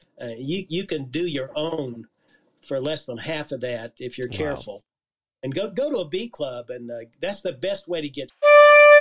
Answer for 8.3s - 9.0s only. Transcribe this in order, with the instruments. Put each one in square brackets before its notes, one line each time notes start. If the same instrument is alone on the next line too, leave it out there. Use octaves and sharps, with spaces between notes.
[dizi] D5